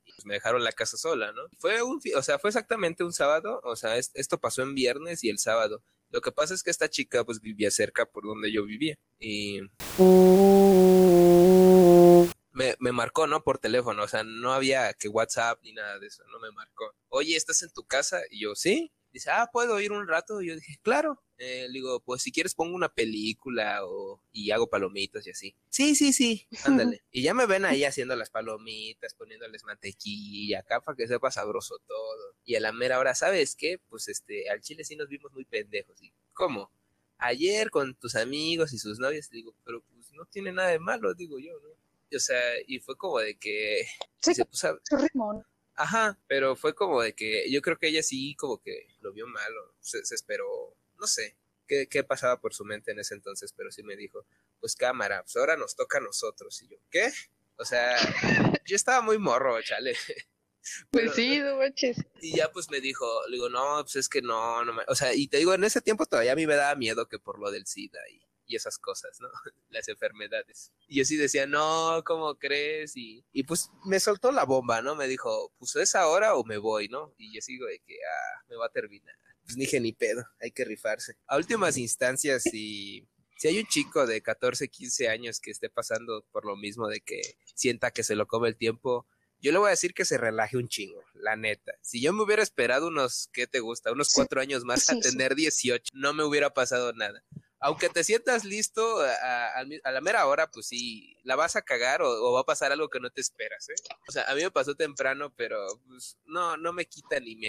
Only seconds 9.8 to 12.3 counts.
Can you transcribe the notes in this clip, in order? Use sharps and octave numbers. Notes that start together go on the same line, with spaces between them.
F#3
G3
F#3
F3
F#3
F3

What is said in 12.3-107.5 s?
me, me marcó, ¿no? Por teléfono, o sea, no había que WhatsApp ni nada de eso, no me marcó. Oye, ¿estás en tu casa? Y yo, sí. Dice, ah, ¿puedo ir un rato? Y yo dije, claro. Eh, le digo, pues si quieres pongo una película o y hago palomitas y así. Sí, sí, sí, ándale. y ya me ven ahí haciendo las palomitas, poniéndoles mantequilla acá para que sepa sabroso todo. Y a la mera hora, ¿sabes qué? Pues este, al chile sí nos vimos muy pendejos. ¿Y cómo? Ayer con tus amigos y sus novias, digo, pero pues no tiene nada de malo, digo yo, ¿no? O sea, y fue como de que sí, se puso su ritmo. Ajá, pero fue como de que yo creo que ella sí como que lo vio malo, se, se esperó, no sé qué, qué, pasaba por su mente en ese entonces, pero sí me dijo, pues cámara, pues ahora nos toca a nosotros. Y yo, ¿qué? O sea, yo estaba muy morro, chale. Pero, pues sí, no manches. Y ya pues me dijo, le digo, no, pues es que no, no me... O sea, y te digo, en ese tiempo todavía a mí me daba miedo que por lo del SIDA y, y esas cosas, ¿no? Las enfermedades. Y yo sí decía, no, ¿cómo crees? Y, y pues me soltó la bomba, ¿no? Me dijo, pues es ahora o me voy, ¿no? Y yo sigo de que, ah, me va a terminar. Pues dije, ni pedo, hay que rifarse. A últimas instancias, si, si hay un chico de 14, 15 años que esté pasando por lo mismo de que sienta que se lo come el tiempo, yo le voy a decir que se relaje un chingo, la neta. Si yo me hubiera esperado unos, ¿qué te gusta? Unos cuatro años más sí, a tener sí. 18, no me hubiera pasado nada aunque te sientas listo a, a, la mera hora, pues sí, la vas a cagar o, va a pasar algo que no te esperas, ¿eh? O sea, a mí me pasó temprano, pero pues no, no me quita ni me